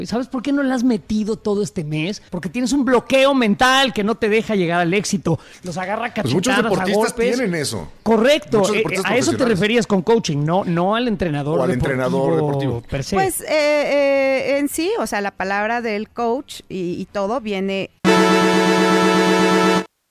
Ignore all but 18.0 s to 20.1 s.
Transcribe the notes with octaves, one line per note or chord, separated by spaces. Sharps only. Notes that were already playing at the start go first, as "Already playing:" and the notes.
F#3 E4 A4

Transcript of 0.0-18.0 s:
¿Sabes por qué no la has metido todo este mes? Porque tienes un bloqueo mental que no te deja llegar al éxito. Los agarra a Pues muchos cachetadas, a deportistas golpes. tienen eso. Correcto. Eh, deportistas a eso te referías con coaching, no, no al entrenador O al deportivo entrenador deportivo. per se. Pues eh, eh, en sí, o sea, la palabra del coach y, y todo viene